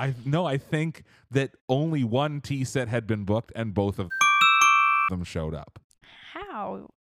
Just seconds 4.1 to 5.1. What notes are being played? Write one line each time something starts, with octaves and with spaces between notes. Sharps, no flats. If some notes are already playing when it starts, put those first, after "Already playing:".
Already playing: G6
C#6 D6 D7
E6 E7
C#6 D6 D7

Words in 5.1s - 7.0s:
them showed up. How?